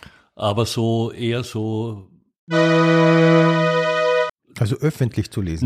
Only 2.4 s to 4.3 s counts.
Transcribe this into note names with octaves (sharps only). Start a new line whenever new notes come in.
E3 B4 D#5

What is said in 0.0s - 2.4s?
Aber so eher so